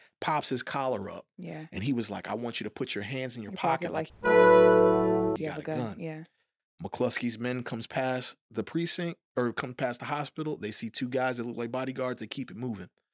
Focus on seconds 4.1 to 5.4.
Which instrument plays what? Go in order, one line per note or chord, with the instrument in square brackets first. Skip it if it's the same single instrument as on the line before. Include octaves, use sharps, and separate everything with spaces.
[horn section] A2 F#3 A3 B4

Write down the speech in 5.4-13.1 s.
you got a gun." Yeah. McCluskey's men comes past the precinct or come past the hospital. They see two guys that look like bodyguards. They keep it moving.